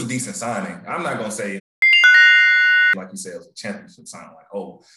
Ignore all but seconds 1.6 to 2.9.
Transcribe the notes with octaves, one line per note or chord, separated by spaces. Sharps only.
C7
F7
F#6
A#6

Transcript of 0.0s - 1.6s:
a decent signing. I'm not gonna say